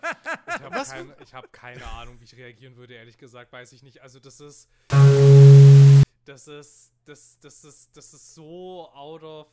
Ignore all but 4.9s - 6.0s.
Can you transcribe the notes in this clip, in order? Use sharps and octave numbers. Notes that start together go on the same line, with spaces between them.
C#3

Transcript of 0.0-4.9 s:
ich habe keine, hab keine Ahnung, wie ich reagieren würde, ehrlich gesagt, weiß ich nicht. Also, das ist,